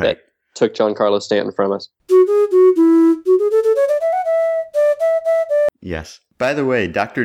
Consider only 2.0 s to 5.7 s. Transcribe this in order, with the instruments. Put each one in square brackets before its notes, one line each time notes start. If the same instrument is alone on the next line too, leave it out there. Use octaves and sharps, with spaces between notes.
[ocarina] F#4
G#4
F#4
E4
F#4
G#4
A4
A4
C#5
D5
E5
F#5
E5
D5
E5
E5
D5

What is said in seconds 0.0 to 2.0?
that took Giancarlo Stanton from us.